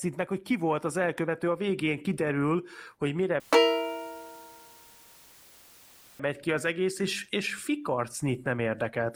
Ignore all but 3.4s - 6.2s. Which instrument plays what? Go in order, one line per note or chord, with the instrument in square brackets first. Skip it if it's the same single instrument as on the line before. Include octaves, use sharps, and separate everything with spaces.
[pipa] E4 A#4